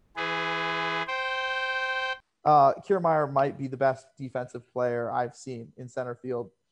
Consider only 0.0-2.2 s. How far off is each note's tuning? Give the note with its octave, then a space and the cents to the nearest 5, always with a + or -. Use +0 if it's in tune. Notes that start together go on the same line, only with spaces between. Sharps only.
E3 +0 G#4 +0 B4 +40
C5 +0 G5 -15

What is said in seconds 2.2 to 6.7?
Uh, Kiermaier might be the best defensive player I've seen in center field